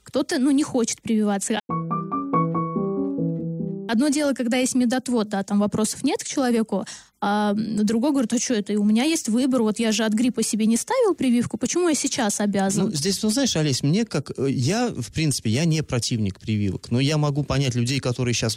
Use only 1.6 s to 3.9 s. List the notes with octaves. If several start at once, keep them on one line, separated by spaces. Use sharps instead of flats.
E3 C#6
G3 D6
C#4 D6
E3 C#6
E3 C#6
G3
C#4
E3
E3
G3